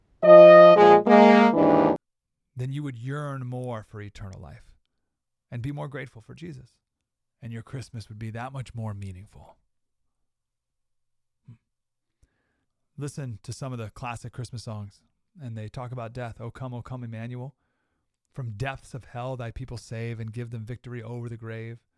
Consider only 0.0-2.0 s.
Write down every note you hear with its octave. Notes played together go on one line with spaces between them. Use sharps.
F3 D#5
A#2 F3 G#3
G#3 A#3
D#2 G#2 E3 D4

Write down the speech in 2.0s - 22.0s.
then you would yearn more for eternal life and be more grateful for Jesus. And your Christmas would be that much more meaningful. Hmm. Listen to some of the classic Christmas songs and they talk about death. O come, O come, Emmanuel. From depths of hell thy people save and give them victory over the grave.